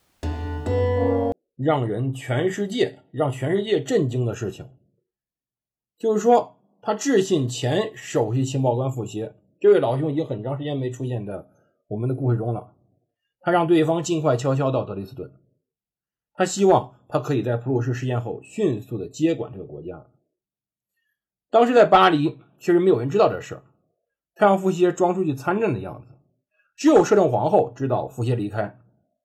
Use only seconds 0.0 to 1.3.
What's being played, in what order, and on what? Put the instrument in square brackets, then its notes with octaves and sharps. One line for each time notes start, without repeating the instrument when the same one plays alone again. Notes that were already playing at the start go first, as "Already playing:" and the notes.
[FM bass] E2 [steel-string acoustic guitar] D3
[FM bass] F#2 [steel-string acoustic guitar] B3
[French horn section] A#2 A#3 C#4